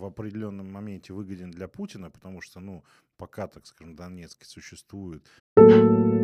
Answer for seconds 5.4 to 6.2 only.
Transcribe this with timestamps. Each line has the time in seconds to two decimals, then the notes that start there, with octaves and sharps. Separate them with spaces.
5.57 A2 F#3 A#3 A4